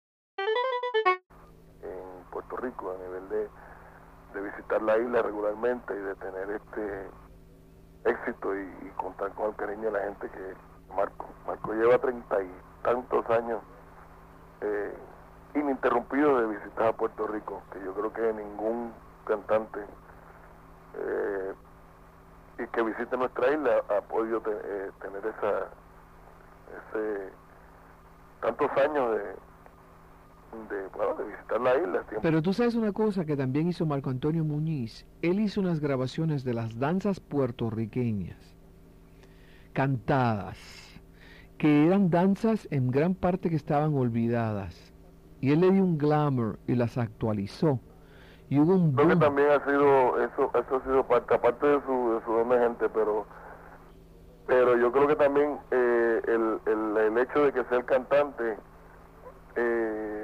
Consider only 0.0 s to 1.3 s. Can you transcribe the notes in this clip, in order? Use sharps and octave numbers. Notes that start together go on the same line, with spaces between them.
G4
A4
B4
C5
B4
B4
A4
F#4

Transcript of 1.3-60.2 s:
en Puerto Rico a nivel de, de visitar la isla regularmente y de tener este éxito y, contar con el cariño de la gente que Marco. Marco lleva treinta y tantos años eh, ininterrumpido de visitar a Puerto Rico, que yo creo que ningún cantante eh, y que visite nuestra isla ha podido eh, tener esa ese tantos años de, de, bueno, de visitar la isla. Pero tú sabes una cosa que también hizo Marco Antonio Muñiz. Él hizo unas grabaciones de las danzas puertorriqueñas, cantadas, que eran danzas en gran parte que estaban olvidadas. Y él le dio un glamour y las actualizó. Y hubo un Creo que también ha sido, eso, eso ha sido parte, aparte de su, de su gente, pero pero yo creo que también eh, el, el, el hecho de que sea el cantante eh,